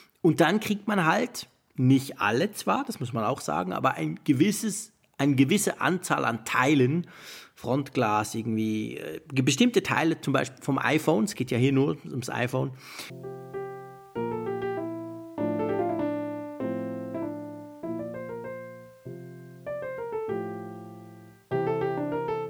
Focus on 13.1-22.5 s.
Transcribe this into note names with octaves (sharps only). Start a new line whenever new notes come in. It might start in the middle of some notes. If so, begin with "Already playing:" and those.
Already playing: C3 F3
G4
G4
A#2 F3 A#4
A4
G4
G4
E4
A2 F3 D4
A4
G4
F4
E4
D4
A2 F3 C4
E4
D4
A#2 F3 E4
D5
C5
A#4
C5
C3 F3
D5
C5
A#4
A4
A2 F3 G4
C3 E3 G4
A4
G4
D4
A#4
A4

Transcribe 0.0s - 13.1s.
Und dann kriegt man halt, nicht alle zwar, das muss man auch sagen, aber ein gewisses, eine gewisse Anzahl an Teilen, Frontglas, irgendwie, äh, bestimmte Teile zum Beispiel vom iPhone, es geht ja hier nur ums iPhone,